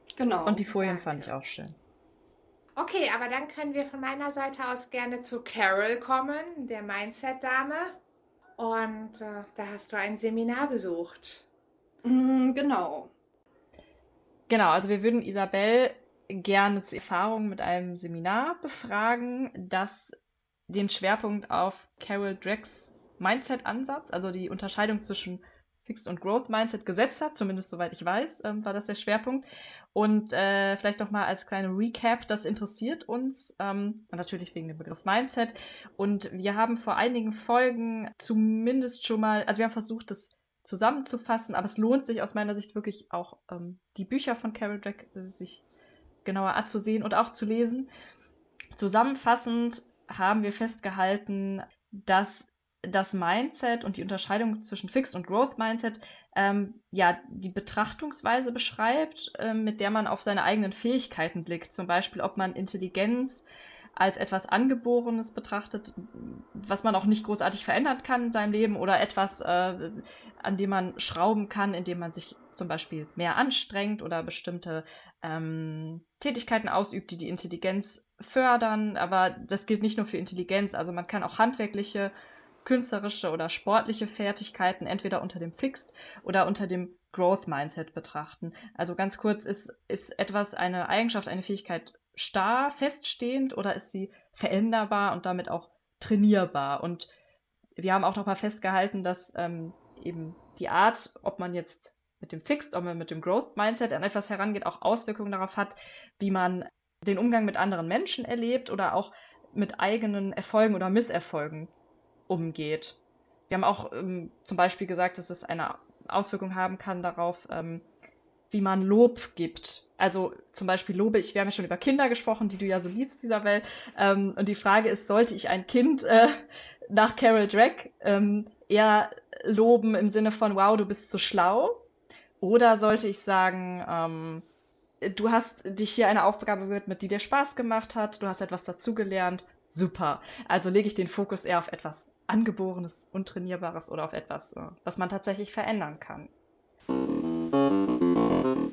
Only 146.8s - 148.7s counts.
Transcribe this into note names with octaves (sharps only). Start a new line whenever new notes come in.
C2
D#1
E2
C#3
G2
B1
F2
A#1
F1
C3
D#1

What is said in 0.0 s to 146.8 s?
Genau. und die Folien danke. fand ich auch schön. Okay, aber dann können wir von meiner Seite aus gerne zu Carol kommen, der Mindset-Dame. Und äh, da hast du ein Seminar besucht. Mm, genau. Genau, also wir würden Isabel gerne zur Erfahrung mit einem Seminar befragen, das den Schwerpunkt auf Carol Drecks Mindset-Ansatz, also die Unterscheidung zwischen Fixed und Growth Mindset gesetzt hat, zumindest soweit ich weiß, ähm, war das der Schwerpunkt. Und äh, vielleicht noch mal als kleine Recap, das interessiert uns, ähm, natürlich wegen dem Begriff Mindset. Und wir haben vor einigen Folgen zumindest schon mal, also wir haben versucht, das zusammenzufassen, aber es lohnt sich aus meiner Sicht wirklich auch ähm, die Bücher von Carol Dweck äh, sich genauer anzusehen und auch zu lesen. Zusammenfassend haben wir festgehalten, dass das Mindset und die Unterscheidung zwischen Fixed und Growth Mindset ähm, ja die Betrachtungsweise beschreibt, ähm, mit der man auf seine eigenen Fähigkeiten blickt. Zum Beispiel, ob man Intelligenz als etwas Angeborenes betrachtet, was man auch nicht großartig verändern kann in seinem Leben oder etwas, äh, an dem man schrauben kann, indem man sich zum Beispiel mehr anstrengt oder bestimmte ähm, Tätigkeiten ausübt, die die Intelligenz fördern. Aber das gilt nicht nur für Intelligenz, also man kann auch handwerkliche, künstlerische oder sportliche Fertigkeiten entweder unter dem Fixed oder unter dem Growth Mindset betrachten. Also ganz kurz, ist, ist etwas eine Eigenschaft, eine Fähigkeit starr, feststehend oder ist sie veränderbar und damit auch trainierbar? Und wir haben auch nochmal festgehalten, dass ähm, eben die Art, ob man jetzt mit dem Fixed, ob man mit dem Growth Mindset an etwas herangeht, auch Auswirkungen darauf hat, wie man den Umgang mit anderen Menschen erlebt oder auch mit eigenen Erfolgen oder Misserfolgen umgeht. Wir haben auch ähm, zum Beispiel gesagt, dass es eine Auswirkung haben kann darauf, ähm, wie man Lob gibt. Also zum Beispiel Lobe, ich, wir haben ja schon über Kinder gesprochen, die du ja so liebst, Isabel. Ähm, und die Frage ist, sollte ich ein Kind äh, nach Carol Drake ähm, eher loben im Sinne von, wow, du bist so schlau? Oder sollte ich sagen, ähm, du hast dich hier einer Aufgabe gewidmet, die dir Spaß gemacht hat, du hast etwas dazugelernt, super. Also lege ich den Fokus eher auf etwas Angeborenes, Untrainierbares oder auf etwas, äh, was man tatsächlich verändern kann.